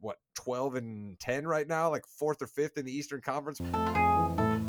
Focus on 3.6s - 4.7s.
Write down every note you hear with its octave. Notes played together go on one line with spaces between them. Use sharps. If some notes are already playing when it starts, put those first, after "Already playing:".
Already playing: F2
A3 A4
F4
F2 G#4
E3
A2 A4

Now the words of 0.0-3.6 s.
what twelve and ten right now, like fourth or fifth in the Eastern Conference.